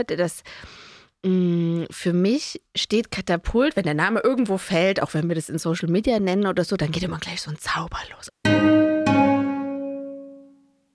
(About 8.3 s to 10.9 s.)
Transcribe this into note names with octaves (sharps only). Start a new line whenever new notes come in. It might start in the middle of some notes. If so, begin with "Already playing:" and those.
D#4
C#4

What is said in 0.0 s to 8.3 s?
dass mh, mm, für mich steht Katapult, wenn der Name irgendwo fällt, auch wenn wir das in Social Media nennen oder so, dann geht immer gleich so ein Zauber los.